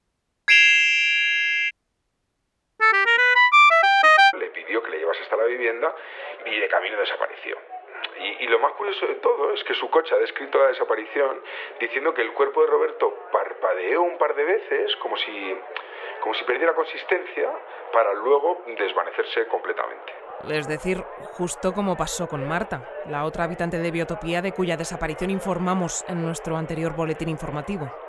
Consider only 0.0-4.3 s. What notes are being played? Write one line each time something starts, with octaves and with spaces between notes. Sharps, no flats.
G#6 C7 D7 E7 F7 G7
A4
G4
A#4
B4
B5
D6
E5
G5
D#5
G5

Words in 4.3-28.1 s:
le pidió que le llevase hasta la vivienda y de camino desapareció. Y, lo más curioso de todo es que su coche ha descrito la desaparición diciendo que el cuerpo de Roberto parpadeó un par de veces como si, como si perdiera consistencia para luego desvanecerse completamente. Es decir, justo como pasó con Marta, la otra habitante de Biotopía de cuya desaparición informamos en nuestro anterior boletín informativo.